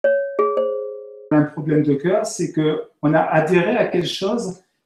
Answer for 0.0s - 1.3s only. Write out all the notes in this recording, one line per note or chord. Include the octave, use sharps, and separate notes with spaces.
C#5
G#4
C5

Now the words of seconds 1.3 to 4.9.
a un problème de cœur, c'est qu'on a adhéré à quelque chose